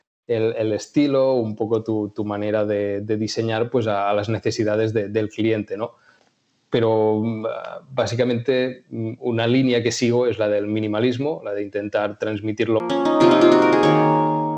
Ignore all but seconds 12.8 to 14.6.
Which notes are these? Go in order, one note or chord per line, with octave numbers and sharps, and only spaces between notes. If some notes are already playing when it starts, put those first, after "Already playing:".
Already playing: F3 A#3
C#4
D#4
C3 F3 A#3 F4
D#4
F4
F#4
A#4
G#4
D#3 A#3 C#5